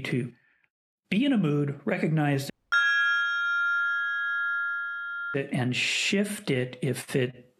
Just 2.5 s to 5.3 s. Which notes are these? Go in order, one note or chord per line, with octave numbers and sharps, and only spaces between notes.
F6 G#6